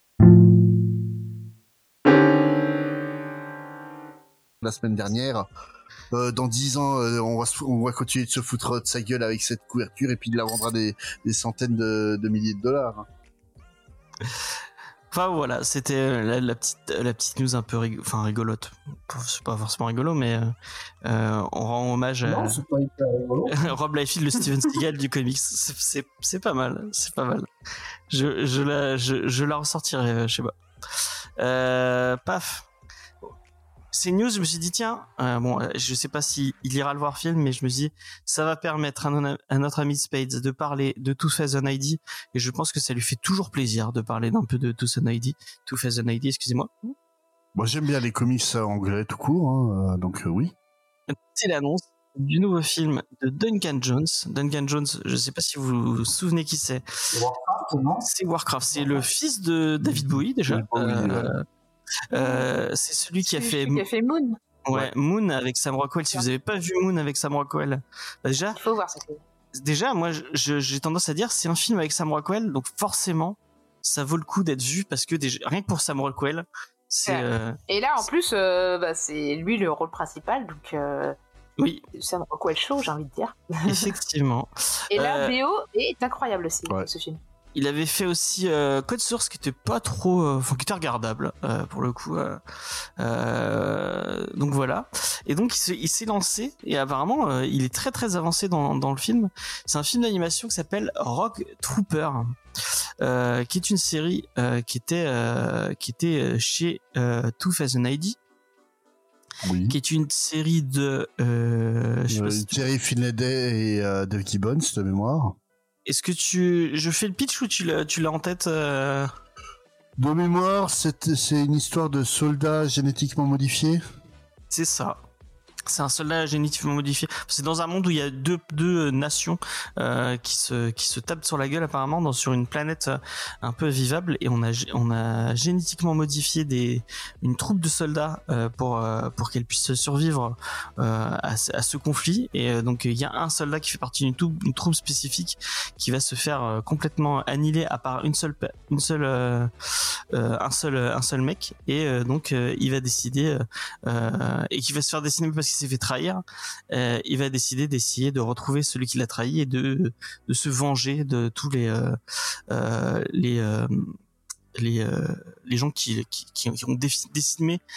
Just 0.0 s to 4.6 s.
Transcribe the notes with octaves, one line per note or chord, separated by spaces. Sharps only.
A2 F3
D3 D#3 C4 C#4 G4 B4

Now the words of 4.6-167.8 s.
la semaine dernière, euh, dans 10 ans, euh, on va se- on va continuer de se foutre de sa gueule avec cette couverture et puis il la vendra des, des centaines de, de milliers de dollars. hein. Enfin voilà, c'était euh, la, la petite la petite news un peu rig- enfin rigolote. C'est pas forcément rigolo, mais euh, on rend hommage à Non, c'est pas hyper rigolo. Rob Liefeld, le Steven Seagal du comics. C'est- pas mal, c'est pas mal. Je je la je, je la ressortirai, je sais pas. Euh, paf. C'est une news, je me suis dit tiens, euh, bon, euh, je sais pas si il ira le voir film, mais je me dis ça va permettre à, non- à notre ami Spades de parler de Two Face an ID, et je pense que ça lui fait toujours plaisir de parler d'un peu de Two Face an ID, Two Face an ID, excusez-moi. Moi j'aime bien les comics anglais tout court, hein, euh, donc euh, oui. c'est l'annonce du nouveau film de Duncan Jones. Duncan Jones, je sais pas si vous vous souvenez qui c'est. C'est Warcraft, non? C'est Warcraft, c'est le fils de David Bowie déjà. Euh, euh, c'est celui qui a fait, Qui a fait Moon. ouais, Moon avec Sam Rockwell. Si vous avez pas vu Moon avec Sam Rockwell, bah déjà, Il faut voir déjà, moi, j'ai tendance à dire c'est un film avec Sam Rockwell, donc forcément, ça vaut le coup d'être vu parce que déjà, rien que pour Sam Rockwell, c'est, Ouais. euh, Et là, en plus, euh, bah, c'est lui le rôle principal, donc euh, oui, quoi le show, j'ai envie de dire. effectivement. Et la Euh, BO est incroyable aussi, Ouais. ce film. Il avait fait aussi euh, Code Source qui était pas trop, euh, enfin qui était regardable euh, pour le coup. euh, euh, donc voilà. Et donc il s'est- lancé et apparemment euh, il est très très avancé dans, dans le film. C'est un film d'animation qui s'appelle Rock Trooper, euh, qui est une série euh, qui était euh, qui était chez euh, Two Face an ID, Oui. qui est une série de. Euh, je sais pas si Thierry Finlay et euh, Dave Gibbons de mémoire. Est-ce que tu, je fais le pitch ou tu l'as, tu l'as en tête euh? De mémoire, c'est c'est une histoire de soldats génétiquement modifiés. C'est ça. C'est un soldat génétiquement modifié. C'est dans un monde où il y a deux, deux nations euh, qui se qui se tapent sur la gueule apparemment dans sur une planète euh, un peu vivable. Et on a on a génétiquement modifié des une troupe de soldats euh, pour euh, pour qu'elle puisse survivre euh, à, à ce conflit. Et donc il y a un soldat qui fait partie d'une troupe, une troupe spécifique qui va se faire complètement annihiler à part une seule une seule un seul un seul mec. Et donc il va décider et qui va se faire dessiner s'est fait trahir, euh, il va décider d'essayer de retrouver celui qui l'a trahi et de se venger de tous les euh, euh, les les les gens qui qui, qui ont décimé